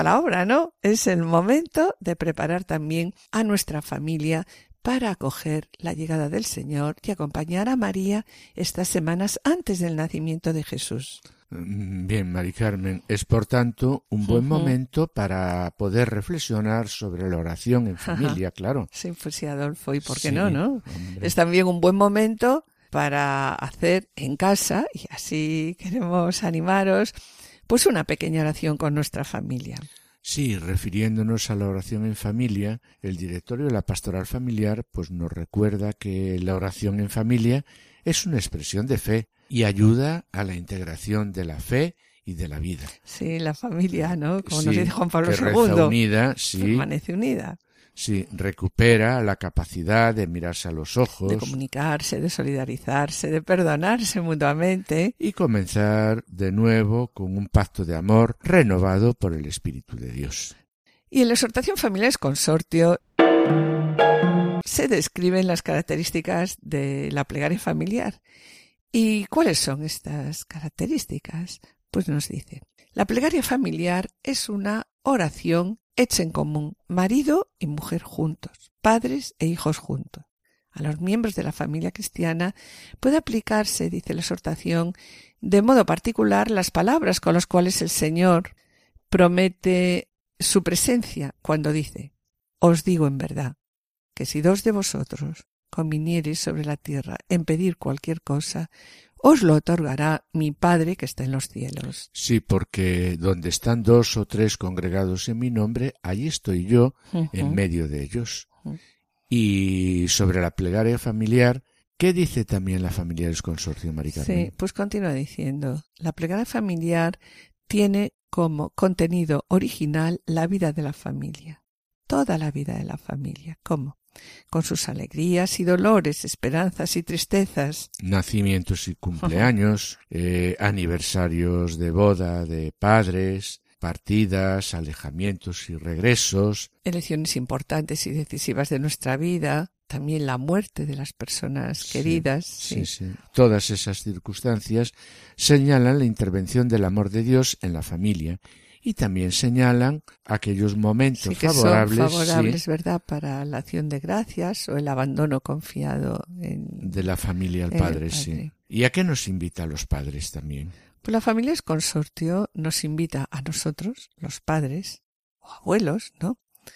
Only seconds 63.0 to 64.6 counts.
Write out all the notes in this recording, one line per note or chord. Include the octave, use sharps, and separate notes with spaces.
E4 A#4 C5 D5 E5 F#5
C#2 D#3
A#4 C#5 E5 F5 G#5
F3